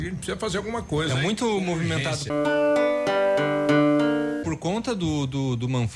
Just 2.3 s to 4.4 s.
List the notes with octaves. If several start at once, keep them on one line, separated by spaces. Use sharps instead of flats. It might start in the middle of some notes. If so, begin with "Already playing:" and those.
Already playing: D3
D4
B3
G3
D3
D3
A#3